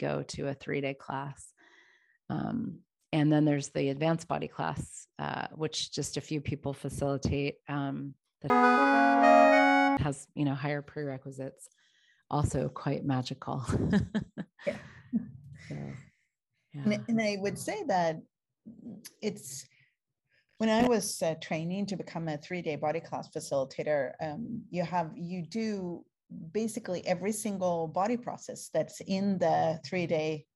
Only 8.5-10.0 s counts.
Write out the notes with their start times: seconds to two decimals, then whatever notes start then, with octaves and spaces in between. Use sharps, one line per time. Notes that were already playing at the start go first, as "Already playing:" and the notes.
Already playing: B3 G#4
8.63 B4
8.78 C#4
8.93 A#3
9.22 D#5
9.52 F#5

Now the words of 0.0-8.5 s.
go to a three day class. Um, and then there's the advanced body class, uh, which just a few people facilitate um, that